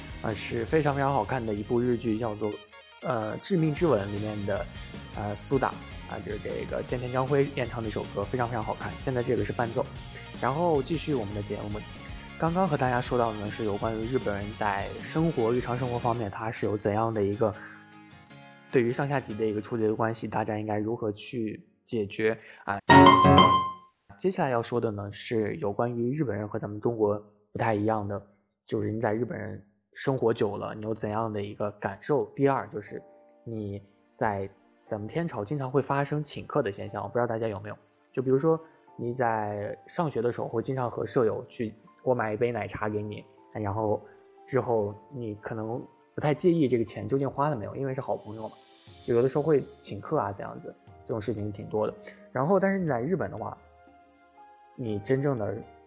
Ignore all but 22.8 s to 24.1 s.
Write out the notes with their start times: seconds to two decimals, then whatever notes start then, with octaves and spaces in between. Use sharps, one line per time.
22.89 F#2 C#3 F#3 C#4 A#5
23.06 C6
23.24 F#2 C#3
23.38 C6